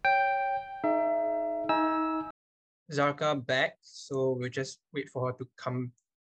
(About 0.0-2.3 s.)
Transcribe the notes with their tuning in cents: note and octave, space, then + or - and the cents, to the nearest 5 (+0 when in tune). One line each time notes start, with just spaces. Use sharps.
C#5 +0 G5 +0
D#4 +0 G#4 +30 E5 +30
D#4 +30 G#5 +5 E6 -10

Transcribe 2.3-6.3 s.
Zarqa back. So we'll just wait for her to come